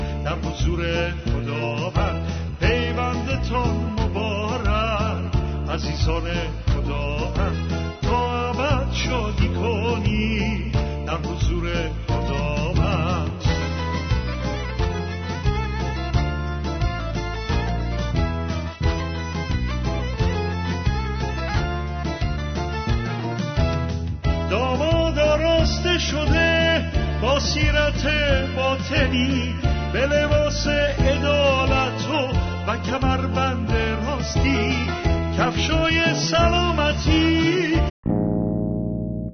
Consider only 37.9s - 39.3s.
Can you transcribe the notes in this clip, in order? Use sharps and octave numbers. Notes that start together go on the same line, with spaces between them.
A#1 G#2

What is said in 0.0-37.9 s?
در حضور عزیزان خداوند. تا ابد شادی کنی در حضور خداوند. داماد راسته شده با سیرت باطنی. به کفشای سلامتی